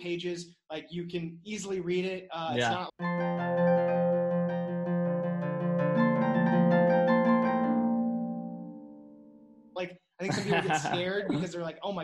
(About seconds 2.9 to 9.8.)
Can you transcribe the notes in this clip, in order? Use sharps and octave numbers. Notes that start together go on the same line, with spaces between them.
F3 A5 C6
F2 G5 A#5
C3 F5 A5
F3 A5
G5
F2 F5
D#5 G5
F2
F2
F3
F3 G5 A#5
F3
F3
D3
F3
D3
F3
D3
A#3 A5 C6
A2
G5 A#5
F3 A5
G5 A#5
F3
D#4 F5 A5
D#4 G5 A#5
A#3 A5 C6
A#3 A5 C6
A2 G5 A#5
D4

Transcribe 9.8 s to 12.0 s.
like I think some people get scared because they're like, "Oh my